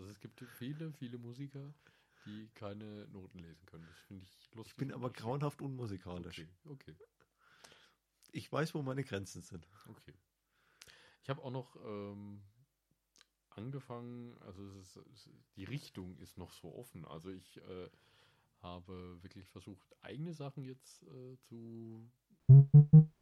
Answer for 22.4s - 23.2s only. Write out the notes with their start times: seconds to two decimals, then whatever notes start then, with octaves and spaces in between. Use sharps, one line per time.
22.49 C3
22.54 C#3
22.74 D3
22.93 D#3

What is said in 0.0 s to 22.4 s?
Also es gibt viele, viele Musiker, die keine Noten lesen können. Das finde ich lustig. Ich bin aber grauenhaft unmusikalisch. Okay, okay, Ich weiß, wo meine Grenzen sind. okay. Ich habe auch noch ähm, angefangen, also es ist, es, die Richtung ist noch so offen. Also ich äh, habe wirklich versucht, eigene Sachen jetzt äh, zu